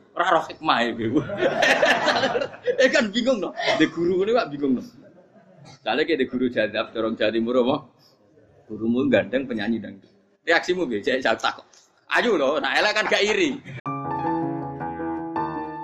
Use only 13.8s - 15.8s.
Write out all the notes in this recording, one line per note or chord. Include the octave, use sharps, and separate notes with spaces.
C#3 D6
E2
A5
G#5
E3 A5
C#3
E2
E2
E3
E3
D#2 A5
D#3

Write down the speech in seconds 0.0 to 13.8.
Ora roh hikmah iku. Eh kan bingung no. De guru ini pak bingung no. Kayak de guru jadab dorong jadi murah. Gurumu gandeng penyanyi dangdut. Reaksimu biasa saya takut. Ayo loh, nak elek kan gak iri.